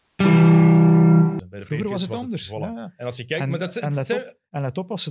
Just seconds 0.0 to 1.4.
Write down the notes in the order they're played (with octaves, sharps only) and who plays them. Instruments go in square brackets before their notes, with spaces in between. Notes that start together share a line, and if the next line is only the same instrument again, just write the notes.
[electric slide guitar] E3 G3